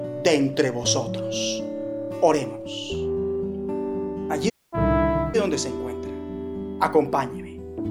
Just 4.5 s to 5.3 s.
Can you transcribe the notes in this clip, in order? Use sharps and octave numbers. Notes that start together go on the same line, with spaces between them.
C2 D3 D#3 E4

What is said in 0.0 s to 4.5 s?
de entre vosotros. Oremos. Allí